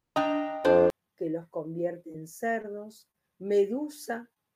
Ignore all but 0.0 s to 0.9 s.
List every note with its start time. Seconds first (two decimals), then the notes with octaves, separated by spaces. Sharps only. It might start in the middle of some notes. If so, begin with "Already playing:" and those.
0.16 D4 D#5 G5 A#5
0.64 F2 D4 F4 C5